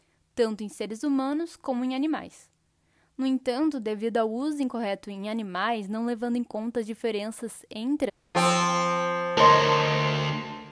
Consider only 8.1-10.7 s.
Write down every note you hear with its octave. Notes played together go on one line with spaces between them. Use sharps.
F3 C4
D2 A#4 C#5 D#5 A5 C6